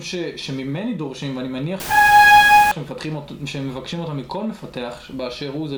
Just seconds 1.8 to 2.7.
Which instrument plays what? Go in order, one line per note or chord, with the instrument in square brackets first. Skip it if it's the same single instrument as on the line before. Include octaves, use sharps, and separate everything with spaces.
[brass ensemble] G#5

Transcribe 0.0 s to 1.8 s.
ש, שממני דורשים, ואני מניח